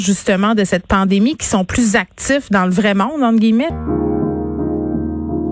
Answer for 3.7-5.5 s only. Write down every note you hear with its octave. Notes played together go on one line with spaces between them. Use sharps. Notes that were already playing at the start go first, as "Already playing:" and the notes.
Already playing: D#2
C#3 F3 G#3 D#4
D#2
C#3 F3 G#3 D#4
D#2
C#3 F3 G#3 D#4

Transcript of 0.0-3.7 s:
justement de cette pandémie qu'ils sont plus actifs dans le vrai monde, entre guillemets.